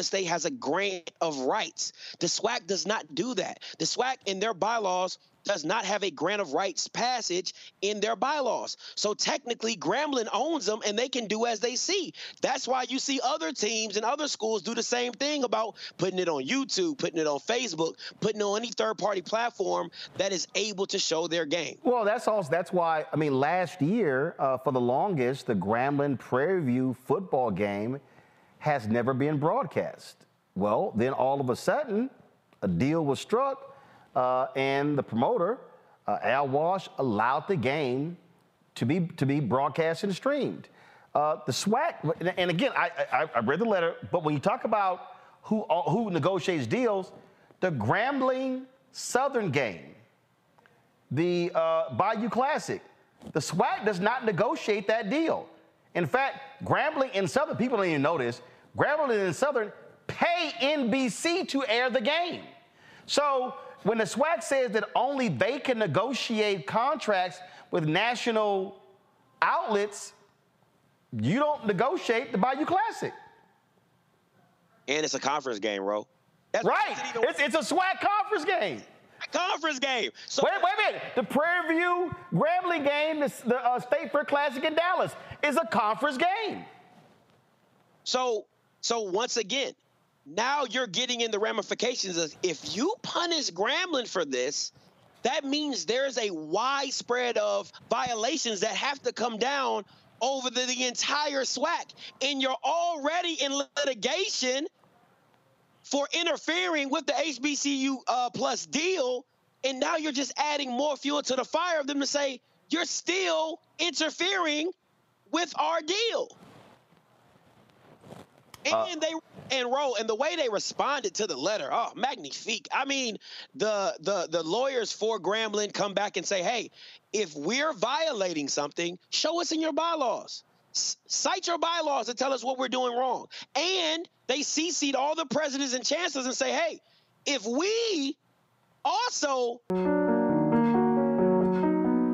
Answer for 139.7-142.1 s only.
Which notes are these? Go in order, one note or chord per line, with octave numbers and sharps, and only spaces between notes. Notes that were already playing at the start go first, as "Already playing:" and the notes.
Already playing: F#3
D4
A#3
D#3
A#3
F#4
C#4
F#3
F#3
D#4
B3